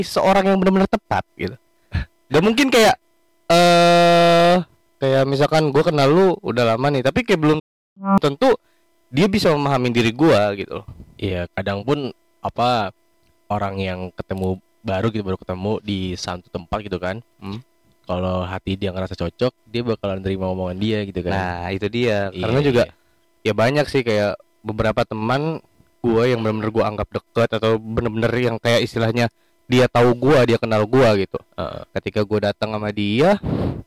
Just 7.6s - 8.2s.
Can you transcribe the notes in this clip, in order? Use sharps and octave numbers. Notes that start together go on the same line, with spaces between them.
G3